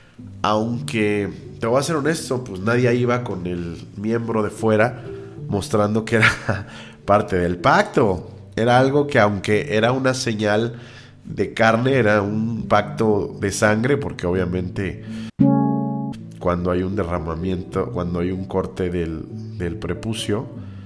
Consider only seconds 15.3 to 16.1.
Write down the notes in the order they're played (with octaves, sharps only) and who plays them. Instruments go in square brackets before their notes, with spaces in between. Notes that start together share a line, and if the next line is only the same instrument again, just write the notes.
[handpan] C#3 G3 A3 C#4